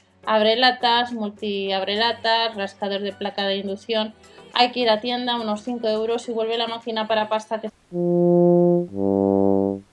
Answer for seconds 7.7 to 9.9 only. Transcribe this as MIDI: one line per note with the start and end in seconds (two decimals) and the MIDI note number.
7.94 8.80 53
8.91 9.75 43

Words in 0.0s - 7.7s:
Abrelatas, multi abrelatas, rascador de placa de inducción. Hay que ir a tienda, unos 5 euros y vuelve la máquina para pasta que